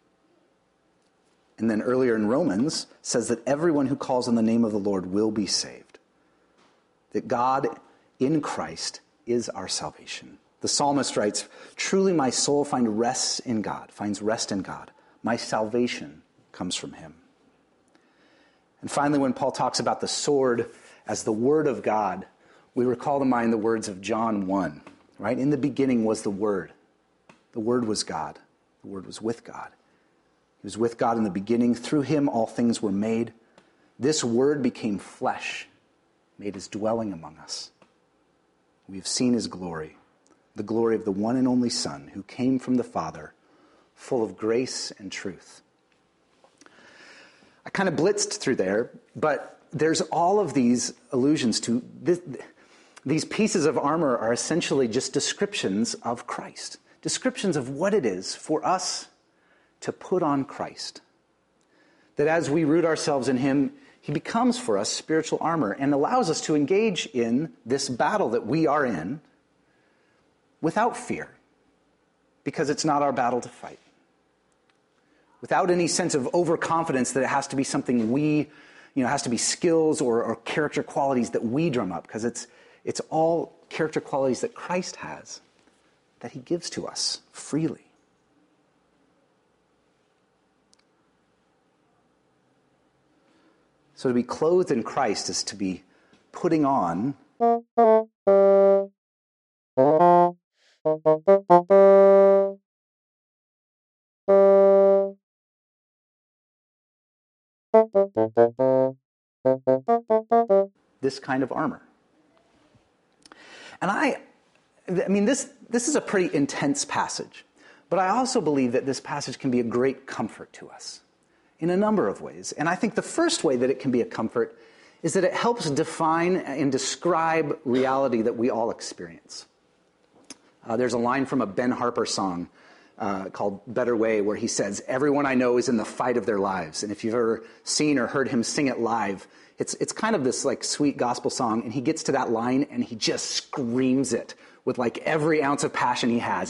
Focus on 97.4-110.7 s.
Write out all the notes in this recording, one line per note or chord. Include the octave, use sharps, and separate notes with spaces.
A#3
A#3
A3
G3
C3
D3
D#3
F3
D#3
D#3
G3
F3
G3
G3
A3
G3
A2
A#2
C3
C3
C3
A#3
A3
A#3
G3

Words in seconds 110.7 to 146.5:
this kind of armor. And I, I mean, this, this is a pretty intense passage, but I also believe that this passage can be a great comfort to us in a number of ways. And I think the first way that it can be a comfort is that it helps define and describe reality that we all experience. Uh, there's a line from a Ben Harper song uh, called Better Way where he says, Everyone I know is in the fight of their lives. And if you've ever seen or heard him sing it live, it's, it's kind of this like sweet gospel song, and he gets to that line and he just screams it with like every ounce of passion he has.